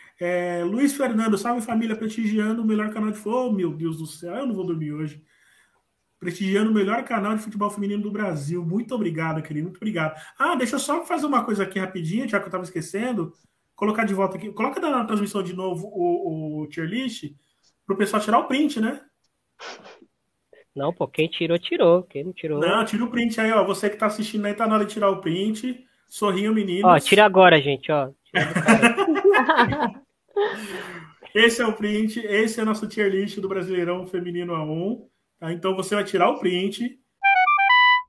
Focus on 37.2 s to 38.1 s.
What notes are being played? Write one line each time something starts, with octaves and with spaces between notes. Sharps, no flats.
G5
F#5
D6
G5
B5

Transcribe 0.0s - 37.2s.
É, Luiz Fernando, salve família, prestigiando o melhor canal de futebol. Oh, meu Deus do céu, eu não vou dormir hoje prestigiando o melhor canal de futebol feminino do Brasil. Muito obrigado, querido. Muito obrigado. Ah, deixa eu só fazer uma coisa aqui rapidinho, já que eu estava esquecendo. Colocar de volta aqui. Coloca na transmissão de novo o, o tier list para o pessoal tirar o print, né? Não, pô, quem tirou, tirou. Quem não tirou. Não, tira o print aí, ó. Você que está assistindo aí, tá na hora de tirar o print. Sorriam, meninos. Ó, tira agora, gente, ó. esse é o print, esse é o nosso tier list do Brasileirão Feminino A1. Tá? Então você vai tirar o print